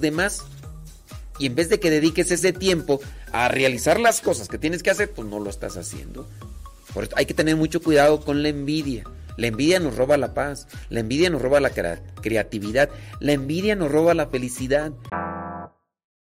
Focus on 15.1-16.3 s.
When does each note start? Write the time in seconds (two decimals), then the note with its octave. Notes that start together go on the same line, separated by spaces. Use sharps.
15.12 F2 E3 G3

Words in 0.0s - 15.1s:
demás. Y en vez de que dediques ese tiempo a realizar las cosas que tienes que hacer, pues no lo estás haciendo. Por eso hay que tener mucho cuidado con la envidia. La envidia nos roba la paz, la envidia nos roba la crea- creatividad, la envidia nos roba la felicidad,